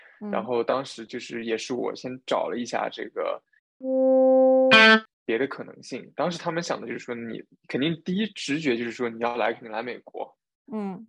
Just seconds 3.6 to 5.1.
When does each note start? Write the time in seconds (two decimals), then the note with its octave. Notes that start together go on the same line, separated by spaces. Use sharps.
3.83 C4
4.73 A3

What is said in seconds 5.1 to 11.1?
别的可能性。当时他们想的就是说，你肯定第一直觉就是说你要来肯定来美国，嗯。